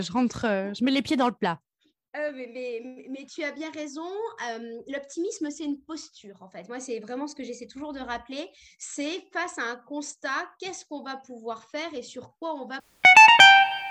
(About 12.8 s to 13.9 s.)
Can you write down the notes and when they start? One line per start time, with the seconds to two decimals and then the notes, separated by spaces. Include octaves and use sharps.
13.05 F#5
13.17 A5
13.28 A#5
13.40 G5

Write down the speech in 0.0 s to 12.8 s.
Je rentre, euh, je mets les pieds dans le plat. Euh, mais, tu as bien raison. Euh, l'optimisme, c'est une posture, en fait. Moi, c'est vraiment ce que j'essaie toujours de rappeler. C'est face à un constat, qu'est-ce qu'on va pouvoir faire et sur quoi on va